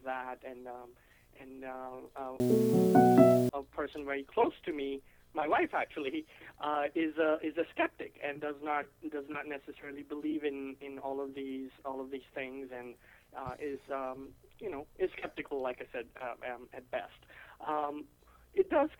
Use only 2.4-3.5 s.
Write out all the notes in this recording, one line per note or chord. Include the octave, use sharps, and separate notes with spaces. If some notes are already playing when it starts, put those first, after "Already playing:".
Already playing: B2
A3
F#3
B2 F#5
B2 E5